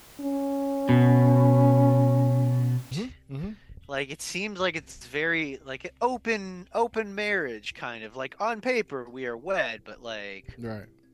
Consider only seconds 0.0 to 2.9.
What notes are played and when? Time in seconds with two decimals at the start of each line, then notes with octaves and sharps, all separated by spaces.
0.20 C#4
0.89 B2